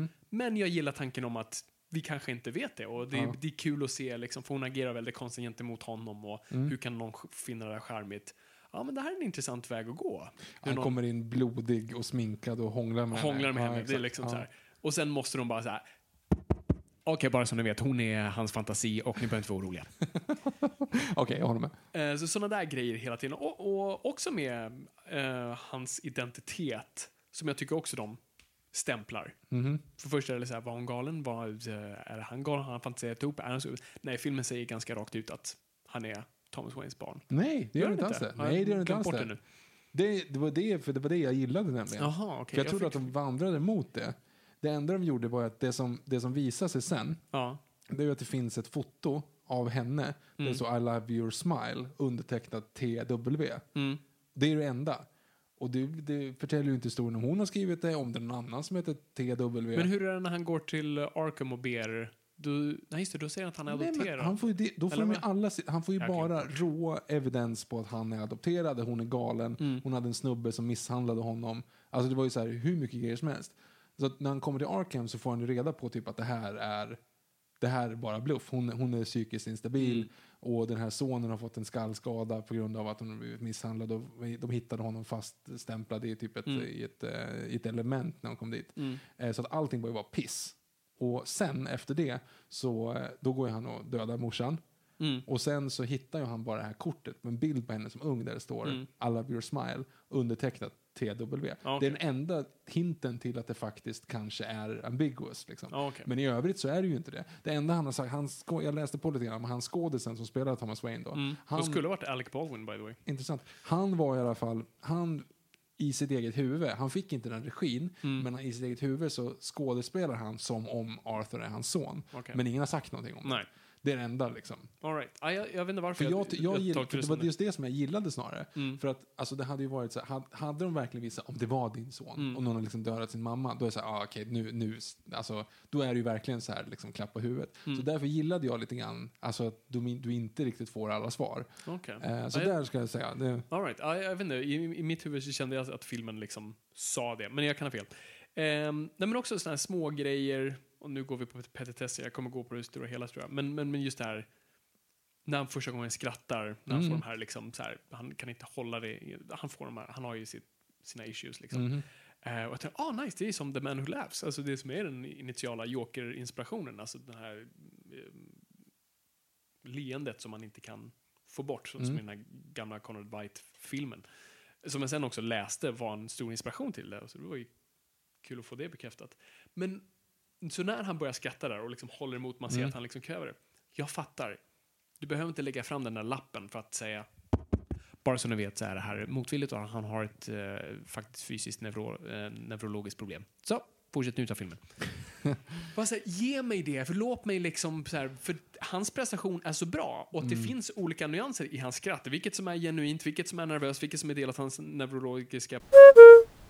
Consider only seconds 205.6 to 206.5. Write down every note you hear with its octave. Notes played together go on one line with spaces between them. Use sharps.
C#5
A#4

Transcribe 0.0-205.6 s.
Men jag gillar tanken om att vi kanske inte vet det och det, Ja. det är kul att se, liksom, för hon agerar väldigt konstigt gentemot honom och hur kan någon finna det här charmigt. Ja, men det här är en intressant väg att gå. Han någon- kommer in blodig och sminkad och hånglar med hånglar med Ja, henne. Det är liksom Ja. så här. Och sen måste de bara så här. Okej, bara så ni vet, hon är hans fantasi och ni behöver inte vara oroliga. Okej, jag håller med. Eh, Så sådana där grejer hela tiden. Och, och också med eh, hans identitet, som jag tycker också de stämplar. För först är det så här, var hon galen? Var, eh, är han galen? Har han fantiserat ihop? Är han så? Nej, filmen säger ganska rakt ut att han är Thomas Waynes barn. Nej, det gör Gör det inte alls det. Nej, det gör inte alls det. nu? Det, det, var det, för det var det jag gillade nämligen. Jaha, okej. För jag Jag trodde fick- att de vandrade mot det. Det enda de gjorde var att det som, det som visade sig sen, Ja. det är att det finns ett foto av henne. Mm. Det står I love your smile undertecknat TW. Mm. Det är det enda. Och det, det förtäljer ju inte historien om hon har skrivit det, om det är någon annan som heter TW. Men hur är det när han går till Arkham och ber... Du, nej, just det, då säger han att han är Nej, men adopterad. han får ju, då får vad? alla, han får ju bara rå evidens på att han är adopterad, hon är galen, Mm. hon hade en snubbe som misshandlade honom. Alltså det var ju så här hur mycket grejer som helst. Så när han kommer till Arkham så får han ju reda på typ att det här är det här är bara bluff. Hon, hon är psykiskt instabil Mm. och den här sonen har fått en skallskada på grund av att hon blivit misshandlad. Och de hittade honom faststämplad i, typ ett, Mm. i, ett, eh, i ett element när de kom dit. Eh, Så att allting var ju bara piss. Och sen efter det så eh, då går han och dödar morsan. Mm. Och sen så hittar ju han bara det här kortet med en bild på henne som ung där det står Mm. I love your smile undertecknat TW. Okej. Det är den enda hinten till att det faktiskt kanske är ambiguous. Liksom. Okej. Men i övrigt så är det ju inte det. Det enda han har sagt, han jag läste på lite grann om han skådisen som spelar Thomas Wayne då. Mm. Han, Det skulle ha varit Alec Baldwin, by the way. Intressant. Han var i alla fall, han i sitt eget huvud, han fick inte den regin, Mm. men i sitt eget huvud så skådespelar han som om Arthur är hans son. Okej. Men ingen har sagt någonting om Nej. det. Det är det enda liksom. All right. ah, jag, jag vet inte varför För jag, jag, gillar, tolkar för det var just det som jag gillade snarare. För att alltså, det hade ju varit så här, hade, de verkligen visat om det var din son och någon har liksom dödat sin mamma, då är det så här, ah, okej, nu, nu, alltså, då är det ju verkligen så här, liksom klapp på huvudet. Så därför gillade jag lite grann, alltså att du, du inte riktigt får alla svar. Okej. Eh, så jag- där ska jag säga, det, All right. ja, jag vet inte, i, i mitt huvud så kände jag att filmen liksom sa det, men jag kan ha fel. Nej, men också sådana här små grejer och nu går vi på petitesser, jag kommer gå på det stora hela tror jag, men, men, men just det här när han första gången skrattar, när han får de här liksom så här, han kan inte hålla det, han får de här, han har ju sitt, sina issues liksom. Eh, och jag tänkte, ah nice, det är som The Man Who Laughs, alltså det som är den initiala Joker-inspirationen, alltså den här eh, leendet som man inte kan få bort, som, som i den här gamla Conrad White-filmen. Som jag sen också läste var en stor inspiration till det, så det var ju kul att få det bekräftat. Men så när han börjar skratta där och liksom håller emot, man ser att han liksom kräver det. Jag fattar. Du behöver inte lägga fram den där lappen för att säga bara så ni vet så är det här motvilligt och han har ett eh, faktiskt fysiskt neuro, eh, neurologiskt problem. Så, fortsätt njuta av filmen. Bara så här, ge mig det, för låt mig liksom så här, för hans prestation är så bra och att det finns olika nyanser i hans skratt. Vilket som är genuint, vilket som är nervöst, vilket som är del av hans neurologiska